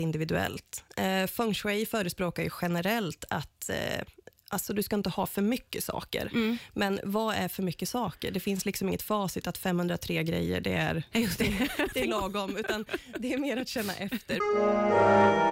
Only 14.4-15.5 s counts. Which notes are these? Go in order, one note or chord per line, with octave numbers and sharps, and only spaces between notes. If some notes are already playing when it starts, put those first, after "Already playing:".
Already playing: G#4
A#2 G#3
G#2 E3 G3 A#4
E3 G3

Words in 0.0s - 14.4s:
individuellt. Eh, feng shui förespråkar ju generellt att eh, Alltså du ska inte ha för mycket saker. Mm. Men vad är för mycket saker? Det finns liksom inget facit att 503 grejer, det är, det. det är lagom. Utan det är mer att känna efter.